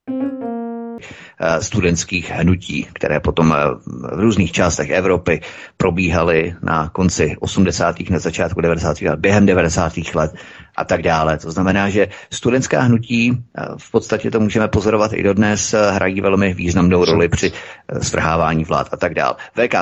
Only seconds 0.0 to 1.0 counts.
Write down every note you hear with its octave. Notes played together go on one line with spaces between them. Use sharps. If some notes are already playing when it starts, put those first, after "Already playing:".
C4
C#4
C4
A#3